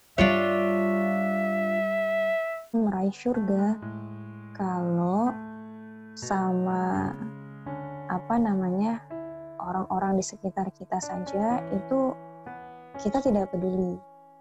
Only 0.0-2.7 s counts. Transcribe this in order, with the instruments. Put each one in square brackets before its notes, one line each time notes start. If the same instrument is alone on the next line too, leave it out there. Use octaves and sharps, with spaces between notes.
[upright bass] G2 G3 [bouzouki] D4 F4 C#5 [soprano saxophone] E5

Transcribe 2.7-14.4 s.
meraih surga kalau sama apa namanya orang-orang di sekitar kita saja itu kita tidak peduli